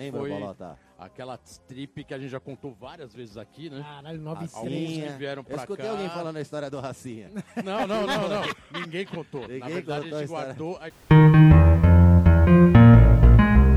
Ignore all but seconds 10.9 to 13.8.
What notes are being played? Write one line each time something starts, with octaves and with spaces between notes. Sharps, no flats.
D#3
D#3
E2
F2
E2
F3
A#2
A1
A#1
G#3
C2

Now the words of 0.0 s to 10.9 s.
lembra, foi Bolota? aquela trip que a gente já contou várias vezes aqui, né? Caralho, 93. Alguns que vieram pra eu escutei cá. alguém falando a história do Racinha. Não, não, não, não. Ninguém contou. Ninguém na verdade, contou a gente a guardou a